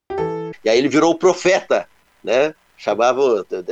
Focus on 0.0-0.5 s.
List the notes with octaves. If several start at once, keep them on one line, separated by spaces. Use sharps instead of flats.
G4
E3 A4